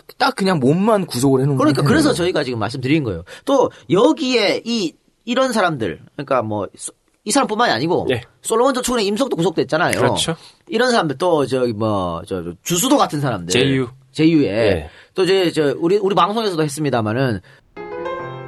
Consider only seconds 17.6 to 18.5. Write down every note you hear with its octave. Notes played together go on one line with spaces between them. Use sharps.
F3 G#4
B4
F3
C5
C3